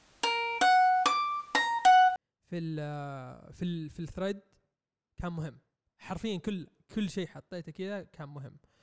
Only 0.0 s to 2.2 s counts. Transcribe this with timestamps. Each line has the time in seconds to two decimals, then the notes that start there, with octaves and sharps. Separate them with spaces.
0.23 A#4
0.61 F#5
1.06 D6
1.55 A#5
1.85 F#5